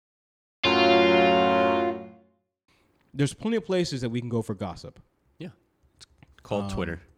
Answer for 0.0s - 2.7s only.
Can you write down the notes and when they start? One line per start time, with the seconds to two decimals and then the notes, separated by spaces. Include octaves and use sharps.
0.65 F#2 A2 F#3 F4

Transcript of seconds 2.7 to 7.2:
there's plenty of places that we can go for gossip. Yeah. It's called Um, Twitter.